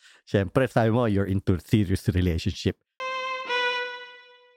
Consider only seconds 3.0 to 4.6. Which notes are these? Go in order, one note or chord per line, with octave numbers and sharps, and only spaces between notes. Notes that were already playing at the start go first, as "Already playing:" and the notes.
Already playing: C5
B4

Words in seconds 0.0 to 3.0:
Siyempre, sabi mo, you're into serious relationship.